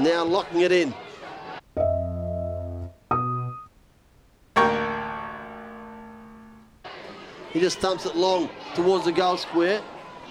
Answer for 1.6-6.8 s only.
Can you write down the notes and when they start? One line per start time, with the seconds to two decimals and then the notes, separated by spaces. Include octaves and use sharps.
1.77 F2 D#5 E5
3.11 B2 D#6
4.56 A1 D2 A#3 G5 A#5 C#6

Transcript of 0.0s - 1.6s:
now locking it in.